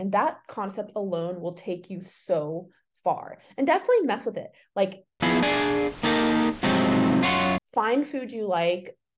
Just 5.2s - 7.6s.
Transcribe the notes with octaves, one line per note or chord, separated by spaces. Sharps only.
F3 B3 E4 G#4
D4 G#4 D5 G#5
A#3 D#4 G4 A4 A#4 A#5
G#2 C3 F3 F#3 C4 D#4
F#2 F4 C#5 F#5 C6